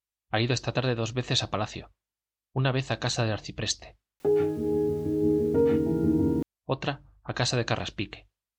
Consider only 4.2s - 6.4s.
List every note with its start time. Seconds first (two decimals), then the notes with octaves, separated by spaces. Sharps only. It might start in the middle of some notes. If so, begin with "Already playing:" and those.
4.25 D#3 G#4
4.40 D#3
4.56 D#2
4.72 D#2
4.89 D#3
5.05 D#3
5.22 D#2
5.38 D#2
5.54 C#3 A#4
5.71 D#2
5.86 E3
6.03 D#2
6.19 C#3